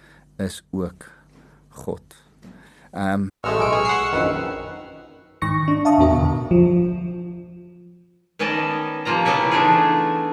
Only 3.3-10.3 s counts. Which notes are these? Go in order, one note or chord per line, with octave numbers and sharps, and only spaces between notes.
A1 G#3 A3 C#6 E6 F6
B1 G#3 D7
G#4
F#5 C7
A#1 F#2 D#3 B4
G#2 D#3 C#6 A#6 C#7
D4
E5 F5 A5 C#6 D#6
E2 A2 B3 F#4 A#4
E2 B2 D3
F3
D#3 B3 C#4 D5 D#5 A5
C3 F3 A#3 F4 A#5
C#3 B3 C#4 E4 C#5
E3 A3 D4 D#4 F4 G#4